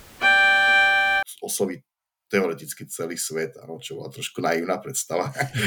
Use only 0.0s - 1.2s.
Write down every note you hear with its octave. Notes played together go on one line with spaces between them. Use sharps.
D5 G5